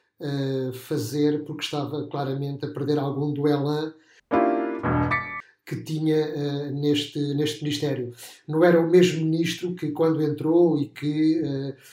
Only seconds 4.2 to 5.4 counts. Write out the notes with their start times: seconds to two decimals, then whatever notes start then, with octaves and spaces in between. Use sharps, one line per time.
4.31 A#3 C#4 D4 E4 F4 G4
4.83 E1 G2 B2
5.11 D6 A6 B6 C#7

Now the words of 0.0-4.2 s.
uh, fazer porque estava claramente a perder algum duelan